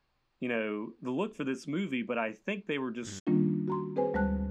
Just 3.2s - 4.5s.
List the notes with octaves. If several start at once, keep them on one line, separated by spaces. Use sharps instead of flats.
D#3 G3 A#3 C#4 D4 F4
F#4 A#5 C6
C4 G#4 B4 C5 G#5
D2 G3 G#3 C5 A5 F#6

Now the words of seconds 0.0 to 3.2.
you know, the look for this movie. But I think they were just mm-hmm.